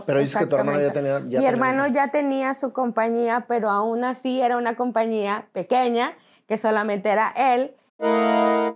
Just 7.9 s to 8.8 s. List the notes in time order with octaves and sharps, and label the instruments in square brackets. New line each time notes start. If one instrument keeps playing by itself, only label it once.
[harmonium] A3 E4 A#4 D#5 F5 F#5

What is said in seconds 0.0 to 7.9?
Pero dices que tu hermano ya tenía- ya mi tenía- hermano ya tenía su compañía, pero aún así era una compañía pequeña, que solamente era él,